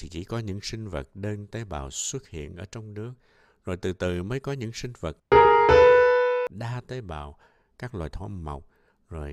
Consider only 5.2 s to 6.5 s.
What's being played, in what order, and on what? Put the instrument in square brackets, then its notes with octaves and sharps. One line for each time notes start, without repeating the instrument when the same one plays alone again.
[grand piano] G#4 A#4
A4 B4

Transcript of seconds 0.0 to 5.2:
thì chỉ có những sinh vật đơn tế bào xuất hiện ở trong nước, rồi từ từ mới có những sinh vật